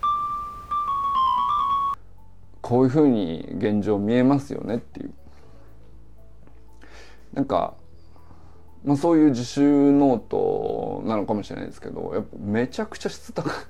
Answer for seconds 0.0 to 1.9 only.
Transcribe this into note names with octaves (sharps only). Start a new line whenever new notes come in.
D6
D6
C#6
C#6
C6
B5
C#6
D6
C#6
C#6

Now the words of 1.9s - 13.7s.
こういうふうに現状見えますよねっていうなんか、まあ、そういう自習ノートなのかもしれないですけどやっぱめちゃくちゃ質高